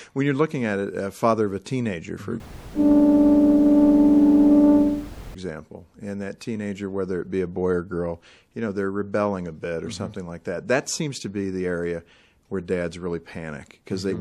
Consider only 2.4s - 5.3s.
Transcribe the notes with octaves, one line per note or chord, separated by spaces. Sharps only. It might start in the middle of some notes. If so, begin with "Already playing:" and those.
G3 A3 C#4 D4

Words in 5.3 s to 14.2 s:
example, and that teenager, whether it be a boy or girl, you know, they're rebelling a bit or mm-hmm. something like that. That seems to be the area where dads really panic because mm-hmm.